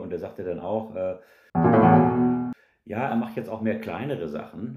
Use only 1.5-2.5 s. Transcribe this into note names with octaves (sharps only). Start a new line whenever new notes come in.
E2
A#2
A2
E2
B2